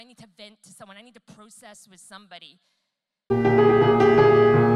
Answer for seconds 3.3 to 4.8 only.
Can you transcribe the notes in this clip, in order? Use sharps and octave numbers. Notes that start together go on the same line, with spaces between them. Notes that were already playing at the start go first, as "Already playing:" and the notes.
Already playing: A#2 G4
A#2 G4
G#4
G4
A#2 G#4
G4
A#2 G#4
A#2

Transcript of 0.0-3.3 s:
I need to vent to someone. I need to process with somebody.